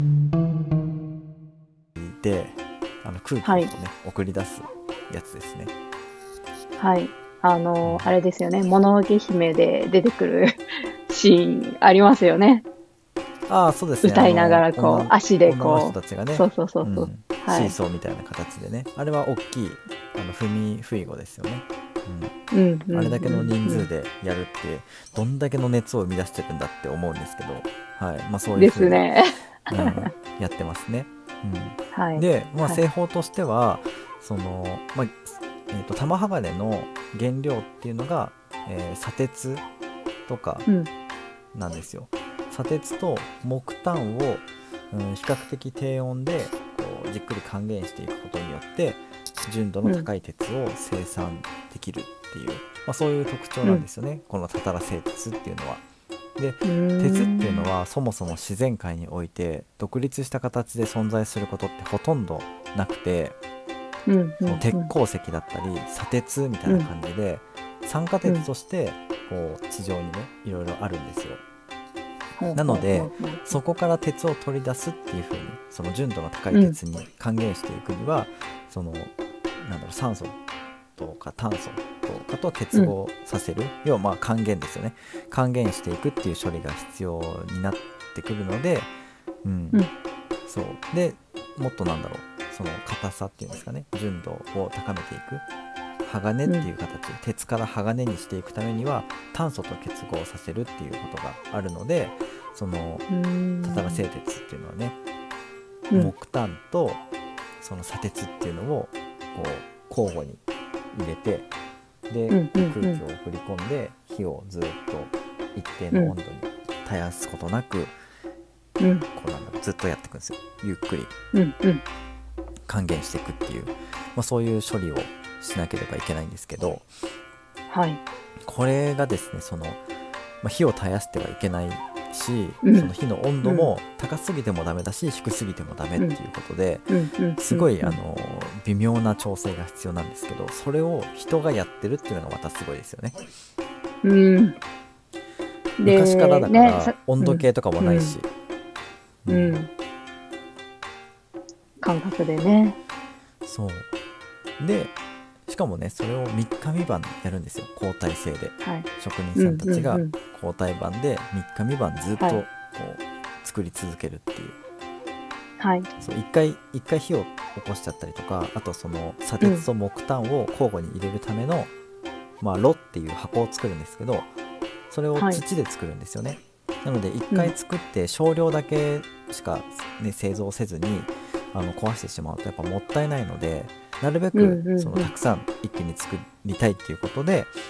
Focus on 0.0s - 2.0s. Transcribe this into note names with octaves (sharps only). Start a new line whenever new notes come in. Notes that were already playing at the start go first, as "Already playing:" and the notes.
Already playing: D3
E3
D#3
D#3